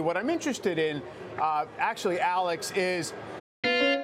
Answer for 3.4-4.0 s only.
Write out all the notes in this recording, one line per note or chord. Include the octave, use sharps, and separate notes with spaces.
B3 F4 B4
C#4 C#5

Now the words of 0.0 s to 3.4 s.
What I'm interested in, uh, actually, Alex, is